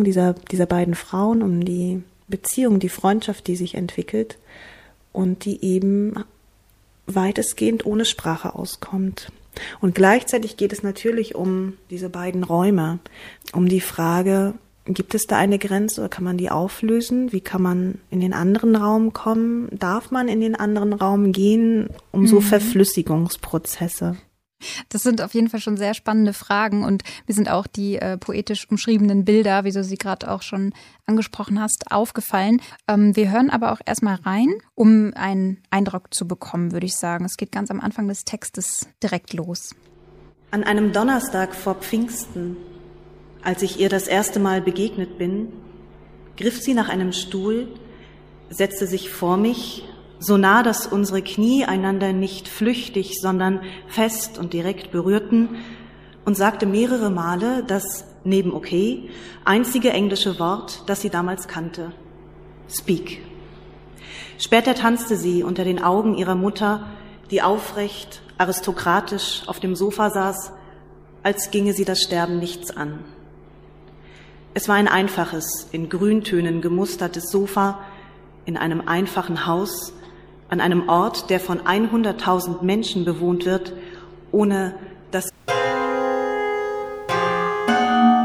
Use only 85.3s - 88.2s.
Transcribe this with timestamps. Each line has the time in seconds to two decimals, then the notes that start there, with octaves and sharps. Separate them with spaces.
85.48 C4 G#4 B4 F5
87.09 F3 G4 G#4
87.68 A#3 D4 D#4 F#5